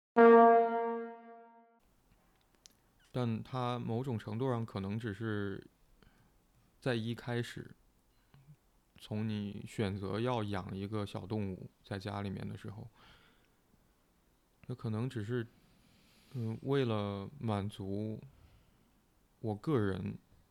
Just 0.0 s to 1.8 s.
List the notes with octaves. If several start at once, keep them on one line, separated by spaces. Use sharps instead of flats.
A#3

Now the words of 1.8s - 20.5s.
但它某种程度上可能只是在一开始，从你选择要养一个小动物在家里面的时候，那可能只是，嗯，为了满足我个人